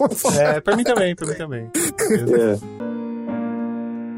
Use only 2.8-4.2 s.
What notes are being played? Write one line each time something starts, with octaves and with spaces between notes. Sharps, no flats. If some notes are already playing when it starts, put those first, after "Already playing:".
Already playing: A#2 A#3 D4 B4
A#2 A#3 D4